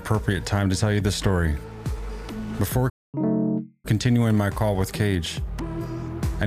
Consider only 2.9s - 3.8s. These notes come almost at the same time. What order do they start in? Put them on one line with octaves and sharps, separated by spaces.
C#3 D#4 F#3 A3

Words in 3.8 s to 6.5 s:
continuing my call with Cage, I